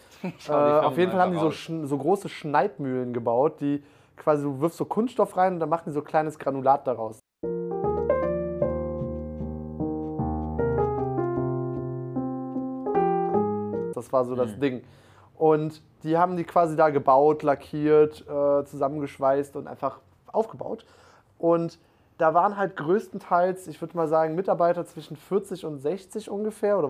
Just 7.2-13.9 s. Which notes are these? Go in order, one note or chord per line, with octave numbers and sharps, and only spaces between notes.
F3 A#4
G4
D#2 G#4
A#4
C5
F3 D5
D#2 C5
D#2
D#2
D#3
D#2
C3 A#4
G#4
C3 G4
F4
C3
C3
C4
C4
G#4
F3 G4
G4
G#2 G#4
F3 A#4